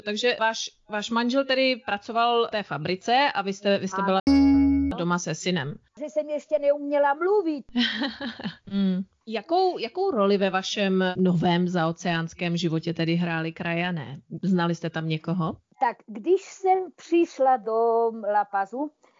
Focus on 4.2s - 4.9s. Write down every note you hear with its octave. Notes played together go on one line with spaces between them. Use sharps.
D#2 C#4
D#2